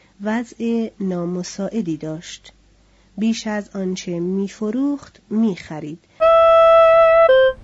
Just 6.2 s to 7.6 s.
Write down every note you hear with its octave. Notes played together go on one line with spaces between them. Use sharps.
E5
C5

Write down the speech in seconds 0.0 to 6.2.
وضع نامساعدی داشت. بیش از آنچه میفروخت می‌خرید